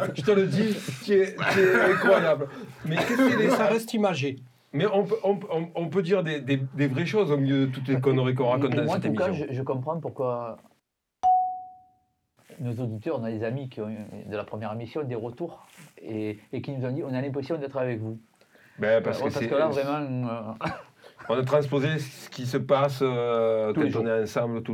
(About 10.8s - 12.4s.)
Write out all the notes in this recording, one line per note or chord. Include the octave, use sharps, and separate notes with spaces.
F#5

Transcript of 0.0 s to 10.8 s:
Je te le dis, tu es, tu es incroyable. Mais qu'est-ce ça reste imagé. Mais on peut, on, on- on peut dire des, des- des vraies choses au milieu de toutes les conneries qu'on raconte dans Moi, en tout cas, je comprends pourquoi